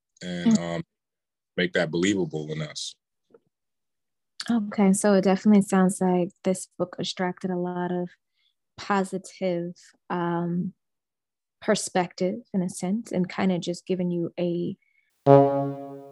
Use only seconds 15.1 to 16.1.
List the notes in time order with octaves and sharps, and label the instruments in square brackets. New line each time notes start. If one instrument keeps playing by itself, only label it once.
[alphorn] C#3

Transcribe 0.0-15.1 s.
and mm-hmm. um, make that believable in us. Okay, so it definitely sounds like this book extracted a lot of positive um, perspective in a sense and kind of just giving you a